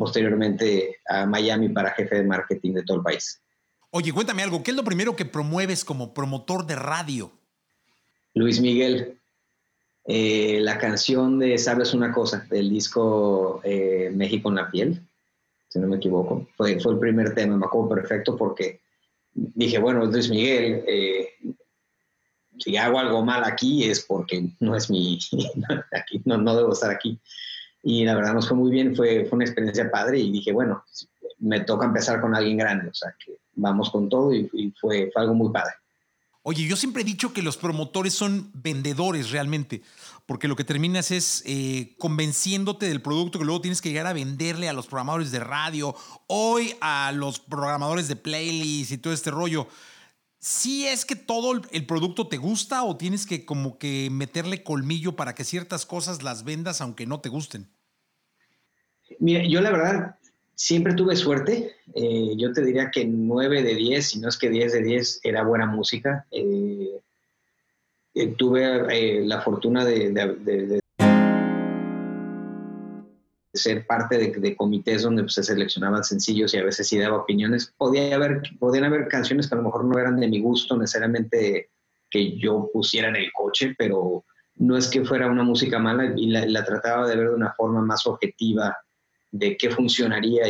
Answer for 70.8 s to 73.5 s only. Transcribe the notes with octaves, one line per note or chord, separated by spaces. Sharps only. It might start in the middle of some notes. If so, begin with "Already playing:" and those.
F3 G#3 C4 D4 D#4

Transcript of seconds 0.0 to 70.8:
posteriormente a Miami para jefe de marketing de todo el país. Oye, cuéntame algo, ¿qué es lo primero que promueves como promotor de radio? Luis Miguel, eh, la canción de Sabes una cosa, del disco eh, México en la piel, si no me equivoco. Fue, fue el primer tema, me acuerdo perfecto porque dije, bueno, Luis Miguel, eh, si hago algo mal aquí es porque no es mi, aquí, no, no, debo estar aquí. Y la verdad nos fue muy bien, fue, fue una experiencia padre y dije, bueno, me toca empezar con alguien grande, o sea, que vamos con todo y, y fue, fue algo muy padre. Oye, yo siempre he dicho que los promotores son vendedores realmente, porque lo que terminas es eh, convenciéndote del producto que luego tienes que llegar a venderle a los programadores de radio, hoy a los programadores de playlist y todo este rollo. ¿Sí es que todo el producto te gusta o tienes que como que meterle colmillo para que ciertas cosas las vendas aunque no te gusten? Mira, yo la verdad siempre tuve suerte. Eh, yo te diría que 9 de 10, si no es que 10 de 10, era buena música. Eh, eh, tuve la fortuna de,